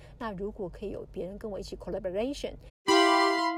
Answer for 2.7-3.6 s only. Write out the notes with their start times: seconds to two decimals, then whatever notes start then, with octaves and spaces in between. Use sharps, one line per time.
2.88 E4 G4 F5 B5 C6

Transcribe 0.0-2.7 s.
那如果可以有别人跟我一起 collaboration